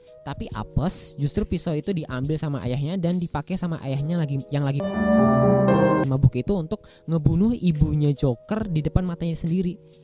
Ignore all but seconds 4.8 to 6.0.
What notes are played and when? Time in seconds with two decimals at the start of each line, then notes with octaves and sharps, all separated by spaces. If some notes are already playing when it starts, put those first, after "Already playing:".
Already playing: G3 D5
4.93 D2
5.18 C3
5.43 G3
5.68 D#3 C5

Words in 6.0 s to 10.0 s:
mabuk itu untuk ngebunuh ibunya Joker di depan matanya sendiri.